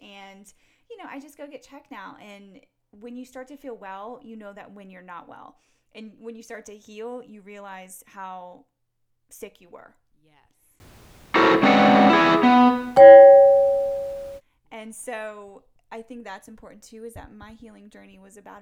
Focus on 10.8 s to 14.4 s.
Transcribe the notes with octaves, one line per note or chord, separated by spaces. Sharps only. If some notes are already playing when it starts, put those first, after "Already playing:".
E4 F#4 A4 A#4 C5
G#3 C4 C#4 B4 D5 F#5
E4 G#4
B3
C#5 G5